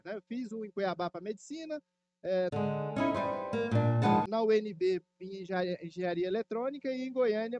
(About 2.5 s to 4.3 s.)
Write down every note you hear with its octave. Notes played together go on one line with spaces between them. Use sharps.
D3 G#3
C#4 D#4 E4
G3 B4 C5
A#3
A#2 D4
D#2 F3 G#3 B4 F#5 A5